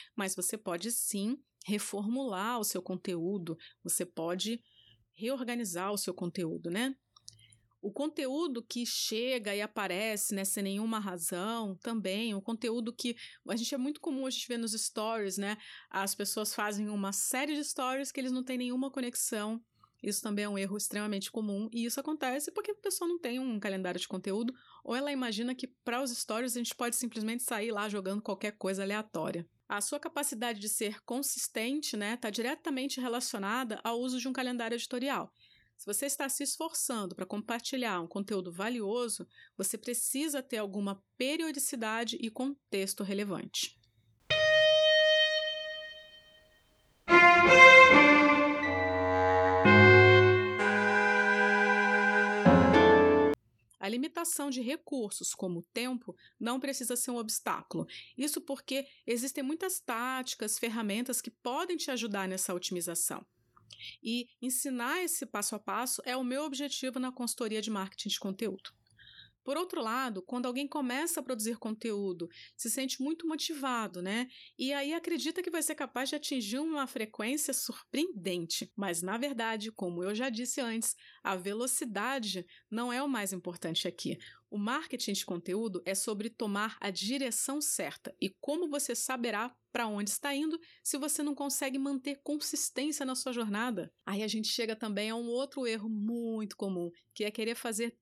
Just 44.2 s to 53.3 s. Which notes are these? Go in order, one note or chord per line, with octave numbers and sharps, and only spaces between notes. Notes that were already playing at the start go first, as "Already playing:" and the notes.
D#5
F4
C5
D4
F#2 B6
G#2 F#4 C5
G#3 B4 G5
F2 C#4
D4 E4 A4